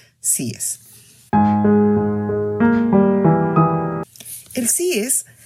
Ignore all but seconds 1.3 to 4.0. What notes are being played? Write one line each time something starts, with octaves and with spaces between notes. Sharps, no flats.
G#2 G#5
G#3
G#2
G#3
A#3
G3
E3
E3 D#6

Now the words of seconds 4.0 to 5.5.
El CIES